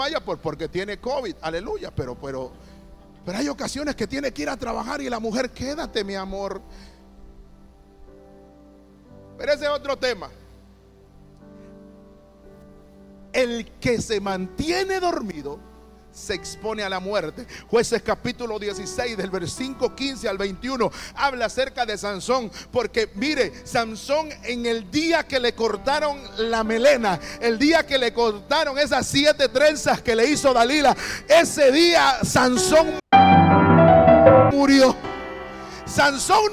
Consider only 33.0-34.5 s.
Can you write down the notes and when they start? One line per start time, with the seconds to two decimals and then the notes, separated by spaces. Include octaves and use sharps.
33.12 F#2 G5
33.31 E3
33.50 G2
33.70 E3
33.78 E5
33.88 D#2 F#5
34.07 D#3 E5
34.26 A2 C5